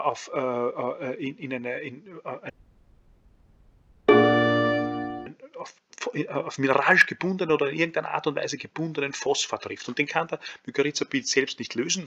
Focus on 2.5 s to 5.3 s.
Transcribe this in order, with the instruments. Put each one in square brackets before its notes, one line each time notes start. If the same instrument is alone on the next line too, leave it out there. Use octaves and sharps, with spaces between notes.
[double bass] A#2 A#3 [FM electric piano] D4 F4 F#5 [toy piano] G#4 [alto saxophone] D5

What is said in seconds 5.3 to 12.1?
auf auf mineralisch gebundenen oder in irgendeiner Art und Weise gebundenen Phosphor trifft. Und den kann der Mykorrhiza-Pilz selbst nicht lösen.